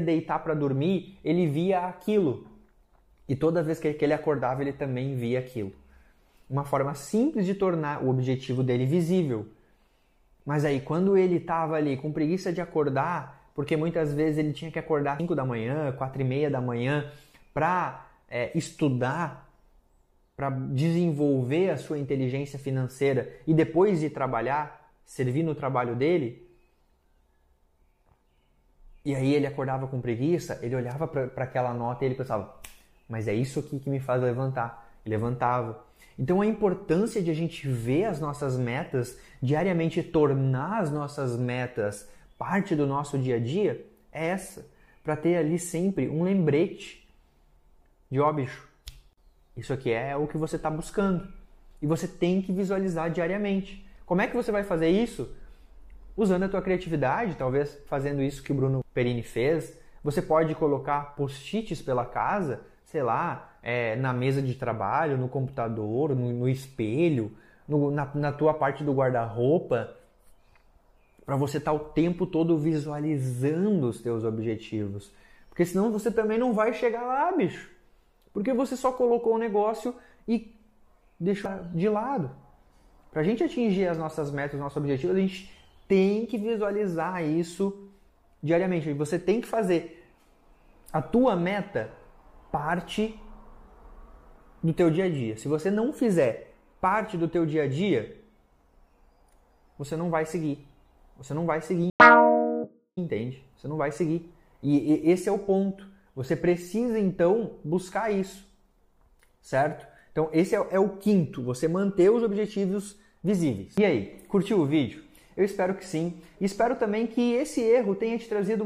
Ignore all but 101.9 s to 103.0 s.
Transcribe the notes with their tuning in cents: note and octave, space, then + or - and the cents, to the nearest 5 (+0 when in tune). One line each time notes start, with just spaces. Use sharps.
A#3 +30 D#4 +0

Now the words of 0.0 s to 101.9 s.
deitar para dormir, ele via aquilo. E toda vez que ele acordava, ele também via aquilo. Uma forma simples de tornar o objetivo dele visível. Mas aí, quando ele estava ali com preguiça de acordar, porque muitas vezes ele tinha que acordar 5 da manhã, 4 e meia da manhã, para é, estudar para desenvolver a sua inteligência financeira e depois ir trabalhar, servir no trabalho dele. E aí ele acordava com preguiça, ele olhava para aquela nota e ele pensava: mas é isso aqui que me faz levantar. E levantava. Então a importância de a gente ver as nossas metas diariamente, tornar as nossas metas parte do nosso dia a dia, é essa. Para ter ali sempre um lembrete de ó, bicho, isso aqui é o que você está buscando. E você tem que visualizar diariamente. Como é que você vai fazer isso? Usando a tua criatividade, talvez fazendo isso que o Bruno Perini fez. Você pode colocar post-its pela casa, sei lá, é, na mesa de trabalho, no computador, no, no espelho, no, na, na tua parte do guarda-roupa, para você estar tá o tempo todo visualizando os teus objetivos. Porque senão você também não vai chegar lá, bicho. Porque você só colocou o negócio e deixou de lado. Para a gente atingir as nossas metas, os nossos objetivos, a gente tem que visualizar isso diariamente. Você tem que fazer a tua meta parte do teu dia a dia. Se você não fizer parte do teu dia a dia, você não vai seguir. Você não vai seguir,